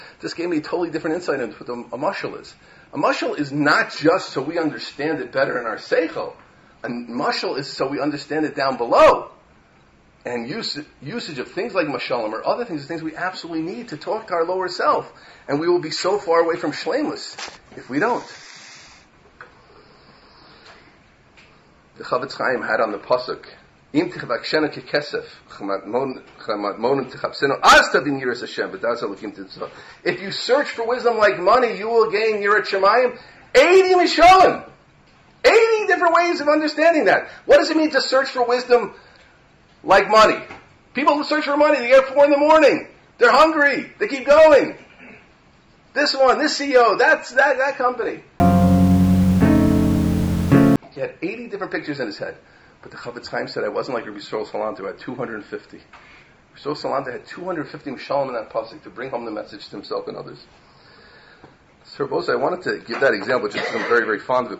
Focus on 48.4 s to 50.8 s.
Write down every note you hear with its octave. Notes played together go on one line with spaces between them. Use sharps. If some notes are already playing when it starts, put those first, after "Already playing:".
Already playing: F#2 C#3 F3 C4 F4
F2 C#3 A3 D#4
C#3 F3 A3